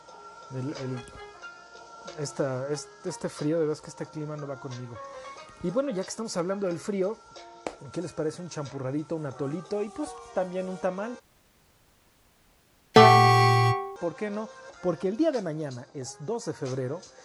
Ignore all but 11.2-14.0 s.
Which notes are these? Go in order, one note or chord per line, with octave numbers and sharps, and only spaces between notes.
A#2 A3 G4 F#5 C#6 D6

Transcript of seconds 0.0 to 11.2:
el, esta, este frío, de verdad es que este clima no va conmigo. Y bueno, ya que estamos hablando del frío, ¿qué les parece un champurradito, un atolito y pues también un tamal?